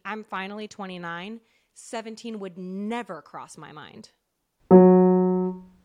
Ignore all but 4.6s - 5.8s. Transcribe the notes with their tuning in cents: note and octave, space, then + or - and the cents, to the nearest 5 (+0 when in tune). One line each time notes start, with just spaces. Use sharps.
F#3 -15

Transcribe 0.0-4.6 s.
I'm finally 29. 17 would never cross my mind.